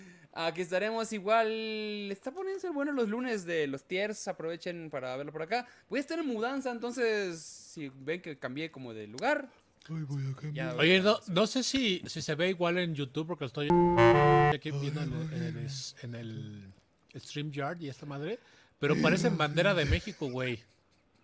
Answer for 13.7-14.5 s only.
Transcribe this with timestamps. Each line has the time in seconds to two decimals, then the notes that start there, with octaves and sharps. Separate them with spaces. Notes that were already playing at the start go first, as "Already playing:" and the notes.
Already playing: F3
13.97 A#2
14.13 D3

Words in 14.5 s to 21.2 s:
aquí viendo en el, en en el StreamYard y esta madre, pero parecen bandera de México, güey.